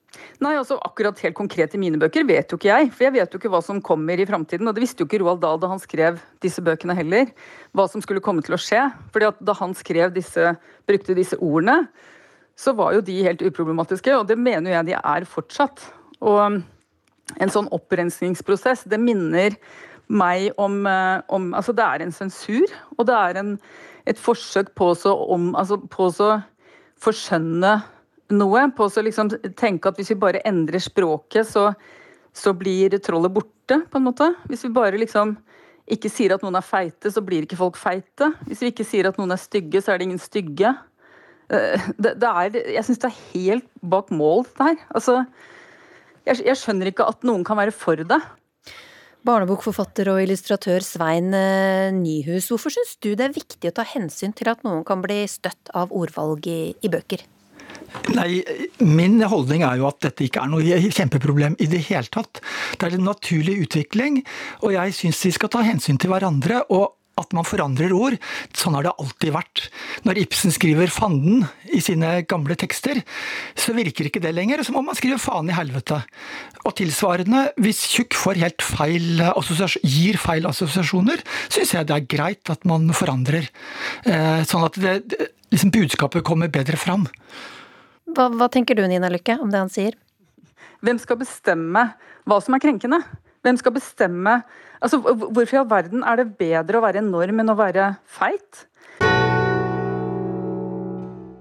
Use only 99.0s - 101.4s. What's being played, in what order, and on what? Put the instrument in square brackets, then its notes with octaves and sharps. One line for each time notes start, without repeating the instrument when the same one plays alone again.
[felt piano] B1 A5 A#6 [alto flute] E4 [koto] F#4 B4 [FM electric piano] G4 A4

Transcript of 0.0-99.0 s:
Nei, altså akkurat helt konkret i mine bøker vet jo ikke jeg. For jeg vet jo ikke hva som kommer i framtiden. Og det visste jo ikke Roald Dahl da han skrev disse bøkene heller. Hva som skulle komme til å skje. Fordi at da han skrev disse, brukte disse ordene, så var jo de helt uproblematiske. Og det mener jeg de er fortsatt. Og en sånn opprensningsprosess, det minner meg om, om Altså det er en sensur, og det er en et forsøk på å om, altså på å forskjønne noe. På å liksom tenke at hvis vi bare endrer språket, så, så blir trollet borte, på en måte. Hvis vi bare liksom ikke sier at noen er feite, så blir ikke folk feite. Hvis vi ikke sier at noen er stygge, så er det ingen stygge. Eh, det, det er, jeg syns det er helt bak mål, dette her. Altså, jeg, jeg skjønner ikke at noen kan være for det. Barnebokforfatter og illustratør Svein eh, Nyhus, hvorfor syns du det er viktig å ta hensyn til at noen kan bli støtt av ordvalg i, i bøker? Nei, Min holdning er jo at dette ikke er noe kjempeproblem i det hele tatt. Det er en naturlig utvikling, og jeg syns vi skal ta hensyn til hverandre. og at man forandrer ord. Sånn har det alltid vært. Når Ibsen skriver 'fanden' i sine gamle tekster, så virker ikke det lenger, og så må man skrive 'faen i helvete'. Og tilsvarende, hvis tjukk får helt feil gir feil assosiasjoner, syns jeg det er greit at man forandrer. Eh, sånn at det, liksom budskapet kommer bedre fram. Hva, hva tenker du Nina Lykke om det han sier? Hvem skal bestemme hva som er krenkende? Hvem skal bestemme Altså, Hvorfor i all verden er det bedre å være enorm enn å være feit?